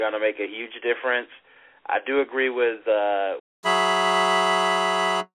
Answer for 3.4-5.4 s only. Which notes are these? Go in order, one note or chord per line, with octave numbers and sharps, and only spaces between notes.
F#3 G#4 E5 B5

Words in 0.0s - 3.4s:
going to make a huge difference. I do agree with uh,